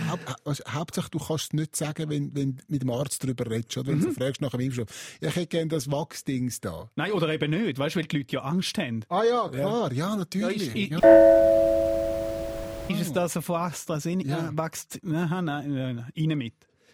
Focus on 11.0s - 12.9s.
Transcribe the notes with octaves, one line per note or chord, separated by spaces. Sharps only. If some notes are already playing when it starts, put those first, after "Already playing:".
E4 C#5 E5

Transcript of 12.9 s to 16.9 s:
ist es das von AstraZeneca? Ja. Ja. Wächst, nein, nein, nein, nein, rein mit.